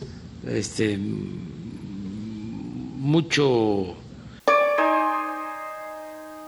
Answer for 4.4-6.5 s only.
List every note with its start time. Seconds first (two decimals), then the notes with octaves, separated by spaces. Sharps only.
4.48 C#5 D5 D6
4.78 D#4 C5 G#5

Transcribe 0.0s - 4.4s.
este, mucho